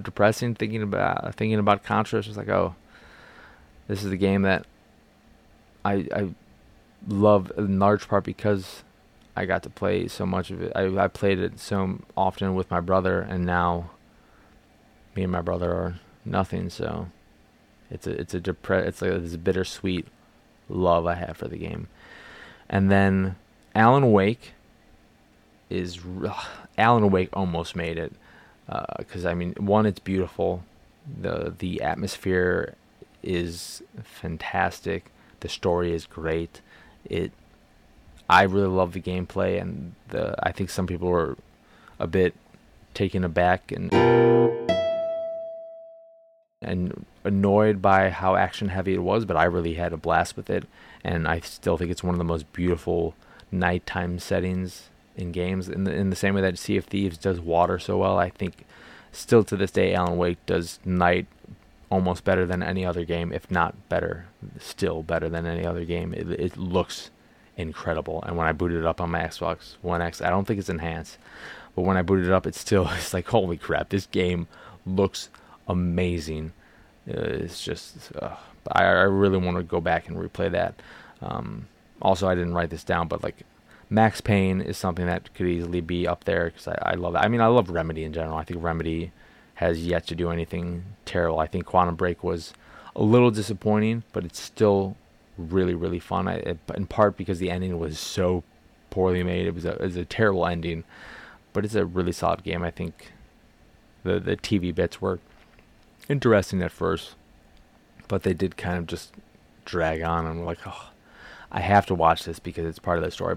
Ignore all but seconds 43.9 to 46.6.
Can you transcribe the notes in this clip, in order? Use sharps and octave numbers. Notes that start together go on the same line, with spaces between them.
B2 B3 F4 G4 A#4
E5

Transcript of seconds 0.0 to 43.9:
depressing thinking about thinking about Contra. It's like, oh, this is the game that I I love in large part because I got to play so much of it. I I played it so often with my brother, and now me and my brother are nothing. So it's a it's a depre- it's like this bittersweet love I have for the game. And then Alan Wake is ugh, Alan Wake almost made it because uh, I mean one it's beautiful. The the atmosphere is fantastic. The story is great. It I really love the gameplay and the I think some people were a bit taken aback and,